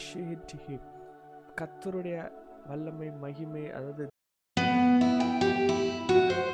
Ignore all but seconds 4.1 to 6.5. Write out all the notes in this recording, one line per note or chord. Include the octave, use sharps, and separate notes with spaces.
B3
E4
G5
G4
E4
F#4
C5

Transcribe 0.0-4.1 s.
ஷேட்டி கத்தருடைய வல்லமை மகிமை அதாவது